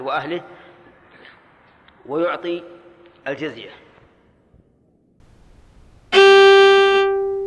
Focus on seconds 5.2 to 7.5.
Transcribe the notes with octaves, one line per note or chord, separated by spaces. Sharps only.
G4